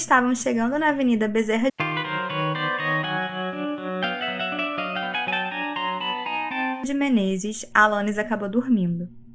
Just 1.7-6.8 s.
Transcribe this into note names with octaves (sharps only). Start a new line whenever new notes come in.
D#3 F4 G4
B4
F#3 A#4 C5
D#3 B4 C#5
B3 C5 D5
D#3 C#5 D#5
F#3 F#5 G#5
F#3
D4
F#3
B3 F5 G5
E5 F#5
F#3
E5 F#5
D4
D5 E5
F#3 D#5 F5
F5 G5
B3
F#5 G#5
F#3 G#5
G5 A5
D4 G#5 A#5
F#3 A#5 C6
B3 A5 B5
D#4 G#5 A#5
C4 G5 A5